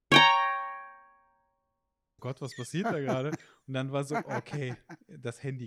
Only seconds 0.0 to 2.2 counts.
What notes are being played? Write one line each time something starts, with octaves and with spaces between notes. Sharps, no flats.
C#5 G5 A#5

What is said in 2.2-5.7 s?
Gott, was passiert da gerade? Und dann war so, okay, das Handy